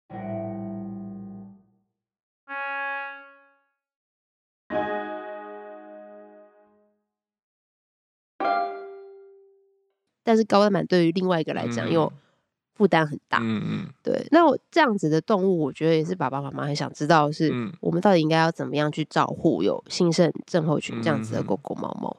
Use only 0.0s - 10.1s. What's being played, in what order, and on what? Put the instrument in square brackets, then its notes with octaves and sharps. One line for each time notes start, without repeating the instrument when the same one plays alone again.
[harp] A#1 A2 G3 E4 A#4 F#5
[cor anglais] C#4
[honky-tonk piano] G#3 D#4 F#4 G#5
[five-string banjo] G4 F5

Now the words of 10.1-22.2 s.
但是高蛋白对于另外一个来讲又。嗯负担很大，嗯嗯，对。那我这样子的动物，我觉得也是爸爸妈妈很想知道，是我们到底应该要怎么样去照顾有新生症候群这样子的狗狗猫猫？